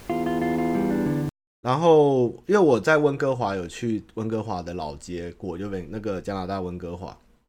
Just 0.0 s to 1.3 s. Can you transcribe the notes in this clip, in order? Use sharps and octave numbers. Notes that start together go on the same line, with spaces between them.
E2 F4
F4
F4
F4
G3
D4
D3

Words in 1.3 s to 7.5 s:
然后因为我在温哥华有去温哥华的老街过，就那个加拿大温哥华，